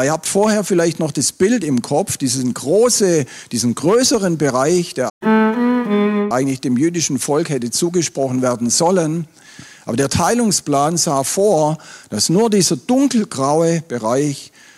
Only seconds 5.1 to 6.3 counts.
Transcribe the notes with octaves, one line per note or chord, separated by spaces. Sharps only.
A3
B3
G#3